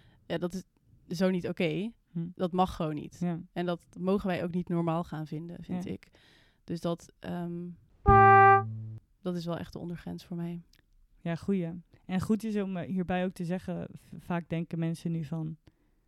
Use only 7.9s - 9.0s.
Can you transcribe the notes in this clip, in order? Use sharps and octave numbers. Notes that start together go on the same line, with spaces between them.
A2 G4